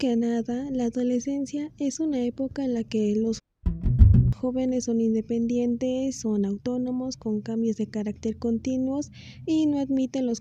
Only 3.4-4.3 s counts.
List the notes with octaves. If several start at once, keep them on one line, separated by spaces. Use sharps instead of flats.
E3
D2 B2
D2 G2
D#1 B1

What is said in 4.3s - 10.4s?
jóvenes son independientes, son autónomos, con cambios de carácter continuos y no admiten los